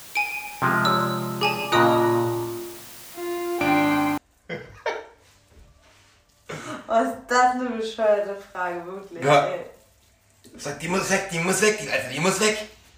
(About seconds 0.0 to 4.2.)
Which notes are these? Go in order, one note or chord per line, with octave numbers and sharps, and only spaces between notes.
G#5 D7
C3 F3 G#3
G4 C#5 D5 E6
G#4 D5 G#5 A5 D6
A#2 C#3 F4 A#4 D#5 A5 D#6 F#6
F4
G#1 D4 G5 C6 D7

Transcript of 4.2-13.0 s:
Was ist das eine bescheuerte Frage, wirklich? Ja. ey. Sag, die muss weg, die muss weg, die Latte, die muss weg.